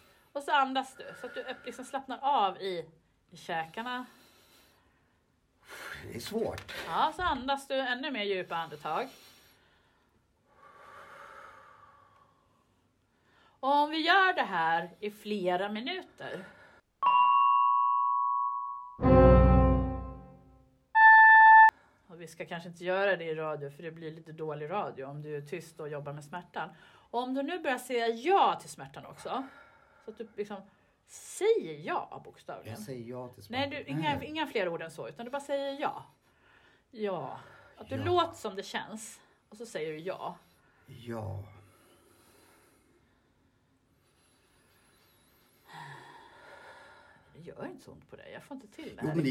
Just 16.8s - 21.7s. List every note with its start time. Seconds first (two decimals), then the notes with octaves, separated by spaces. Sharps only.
17.03 B5 C#6
19.00 B1 F#2 C#3 C4
20.95 A5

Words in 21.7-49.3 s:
och vi ska kanske inte göra det i radio för det blir lite dålig radio om du är tyst och jobbar med smärtan. Och om du nu börjar säga ja till smärtan också, så att du liksom säger ja bokstavligen. Jag säger ja till Nej, smärtan. du, inga, inga fler ord än så, utan du bara säger ja. Ja. Att du Ja. låter som det känns, och så säger du ja. Ja. Det gör inte så ont på dig, jag får inte till det Jo men det